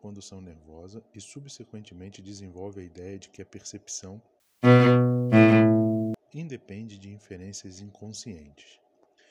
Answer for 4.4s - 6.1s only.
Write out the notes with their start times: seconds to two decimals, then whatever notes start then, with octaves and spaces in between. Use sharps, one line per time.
4.64 B2
5.32 A2